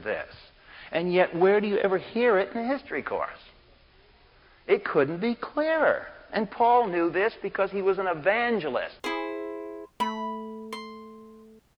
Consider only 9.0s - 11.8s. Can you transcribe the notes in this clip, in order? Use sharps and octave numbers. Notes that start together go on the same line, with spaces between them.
E4 G#4 C5
A3 B5
C6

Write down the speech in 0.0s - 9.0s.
this. And yet, where do you ever hear it in a history course? It couldn't be clearer. And Paul knew this because he was an evangelist.